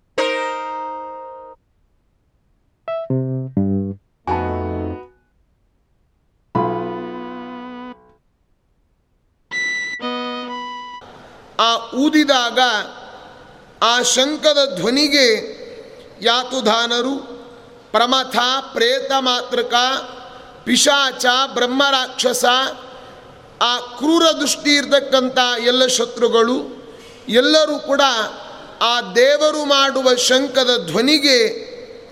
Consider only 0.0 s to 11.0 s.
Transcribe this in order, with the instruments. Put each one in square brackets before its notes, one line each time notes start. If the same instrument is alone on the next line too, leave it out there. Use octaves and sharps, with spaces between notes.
[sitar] D#4 A#4 C5
[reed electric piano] E5
C3
G2
[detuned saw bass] F2 [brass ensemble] A3 D#4 [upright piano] B3 F#4 [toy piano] G#5 A5
[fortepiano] B1 [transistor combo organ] B3 [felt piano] F4 [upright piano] B5
[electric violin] B6
B3 D#5
B5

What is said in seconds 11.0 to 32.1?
ಆ ಊದಿದಾಗ ಆ ಶಂಖದ ಧ್ವನಿಗೆ ಯಾತುಧಾನರು ಪ್ರಮಥ, ಪ್ರೇತ ಮಾತೃಕ ಪಿಶಾಚ ಬ್ರಹ್ಮರಾಕ್ಷಸ ಆ ಕ್ರೂರ ದೃಷ್ಟಿ ಇರತಕ್ಕಂಥ ಎಲ್ಲ ಶತ್ರುಗಳು, ಎಲ್ಲರೂ ಕೂಡ ಆ ದೇವರು ಮಾಡುವ ಶಂಖದ ಧ್ವನಿಗೆ